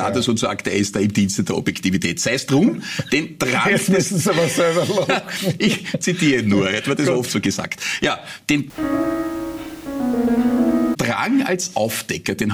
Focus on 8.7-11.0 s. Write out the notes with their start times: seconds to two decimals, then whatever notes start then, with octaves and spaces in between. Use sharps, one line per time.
8.78 D#4
8.83 C#4
8.93 E4
9.04 D#4
9.86 C#4
10.00 B3
10.13 A#3
10.27 A#3
10.37 B3
10.47 C#4
10.58 E4
10.68 D#4